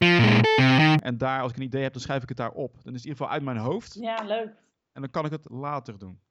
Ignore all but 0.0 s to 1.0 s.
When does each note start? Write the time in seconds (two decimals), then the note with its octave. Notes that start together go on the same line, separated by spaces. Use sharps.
0.02 F3
0.19 A#2 G#3
0.44 A4
0.58 C3
0.79 D#3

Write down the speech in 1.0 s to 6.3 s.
En daar, als ik een idee heb, dan schrijf ik het daar op. Dan is het in ieder geval uit mijn hoofd. ja leuk. En dan kan ik het later doen.